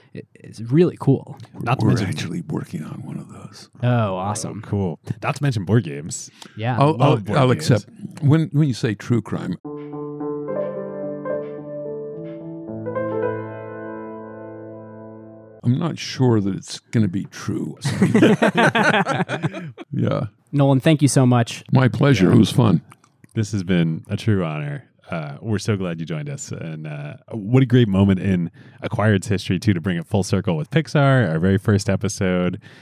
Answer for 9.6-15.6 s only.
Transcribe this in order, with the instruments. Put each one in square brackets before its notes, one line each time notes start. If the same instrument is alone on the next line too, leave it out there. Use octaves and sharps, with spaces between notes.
[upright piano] D3
D3
D3
G3 C5
D5
C5
G3
D3
C5
A3 D5
D3
A3
E3
E3
A2
B4
A2 C5
A4
A2 B4